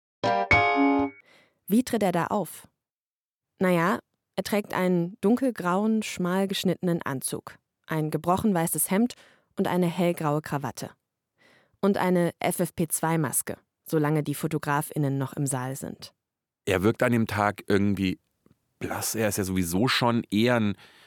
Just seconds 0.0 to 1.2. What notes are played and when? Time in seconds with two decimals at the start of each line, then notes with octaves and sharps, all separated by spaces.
0.24 G3 A#3 G4
0.51 D4 F4 G#4 C#7
0.76 C#4